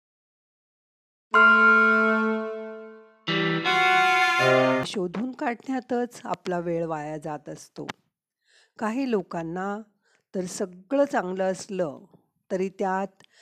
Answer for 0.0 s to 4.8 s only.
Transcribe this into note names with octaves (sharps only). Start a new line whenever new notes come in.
A3 C6 F6
E3 G3
F4 F#4 F#5
C3 D#5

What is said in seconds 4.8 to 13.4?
शोधून काढण्यातच आपला वेळ वाया जात असतो. काही लोकांना तर सगळं चांगलं असलं तरी त्यात